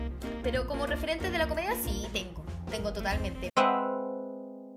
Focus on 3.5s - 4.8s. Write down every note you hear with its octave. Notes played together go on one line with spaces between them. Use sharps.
G#3 C4 B4 E5 F#5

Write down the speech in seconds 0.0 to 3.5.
pero como referente de la comedia, sí, tengo. Tengo totalmente.